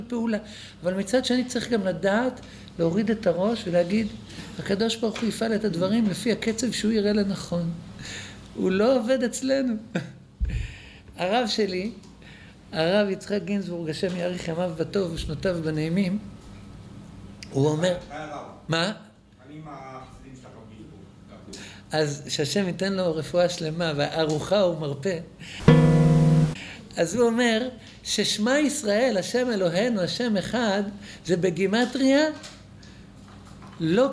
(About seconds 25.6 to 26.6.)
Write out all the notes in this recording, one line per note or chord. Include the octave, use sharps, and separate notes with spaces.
D#3 F3 B3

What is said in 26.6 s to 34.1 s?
אז הוא אומר ששמע ישראל, השם אלוהינו, השם אחד, זה בגימטריה לא